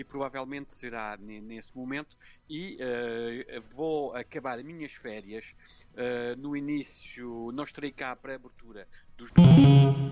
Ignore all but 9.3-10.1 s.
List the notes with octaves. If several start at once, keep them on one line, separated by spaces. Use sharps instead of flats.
F3
C3
E3
C#4
C#3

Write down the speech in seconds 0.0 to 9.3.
provavelmente será nesse momento. E uh, vou acabar as minhas férias uh, no início, não estarei cá para a abertura dos